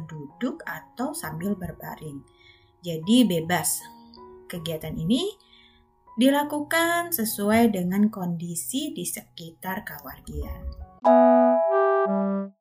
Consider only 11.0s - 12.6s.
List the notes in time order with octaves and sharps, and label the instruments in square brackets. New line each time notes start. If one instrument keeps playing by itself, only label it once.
[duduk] B3 [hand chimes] E5 G#5 B5
[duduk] G4
G3